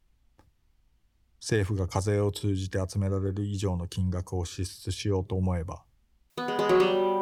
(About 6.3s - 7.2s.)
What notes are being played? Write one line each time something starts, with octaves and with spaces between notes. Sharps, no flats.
B3
G#3
G#3
F#3
G3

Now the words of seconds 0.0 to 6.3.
政府が課税を通じて集められる以上の金額を支出しようと思えば、